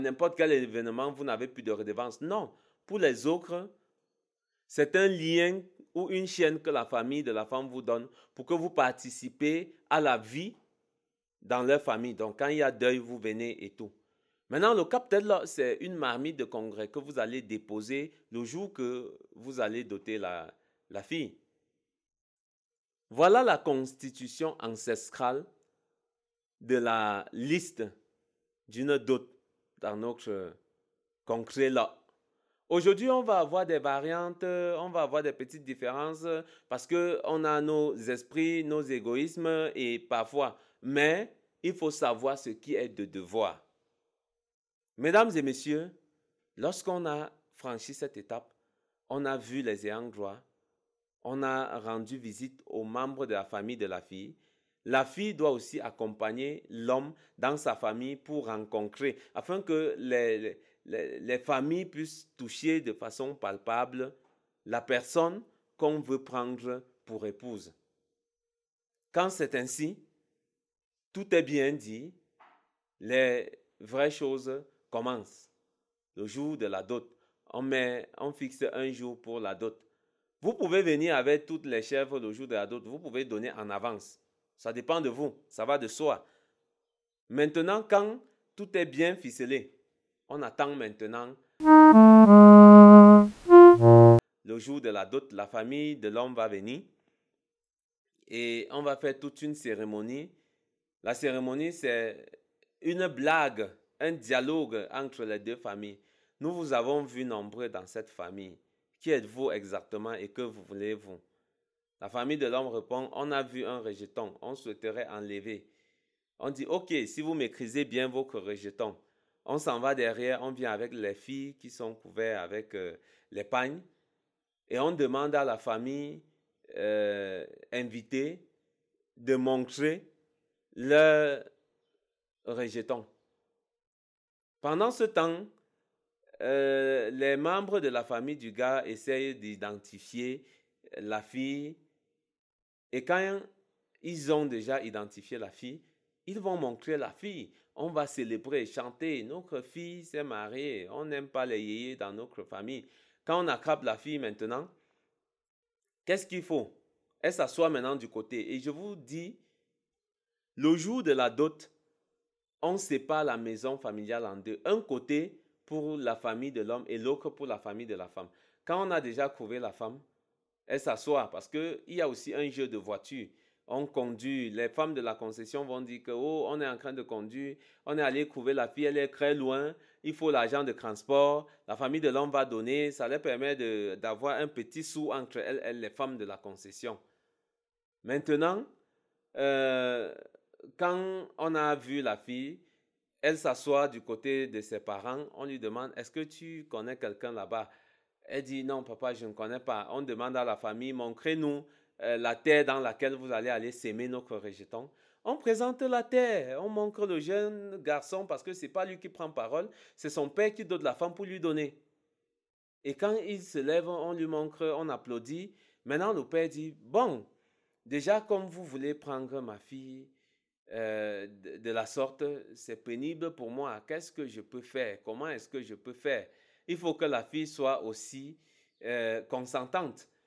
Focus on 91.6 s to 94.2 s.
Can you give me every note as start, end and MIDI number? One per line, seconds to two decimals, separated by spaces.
91.63 91.91 63
91.93 92.25 57
92.26 93.24 56
93.48 93.70 65
93.76 94.17 46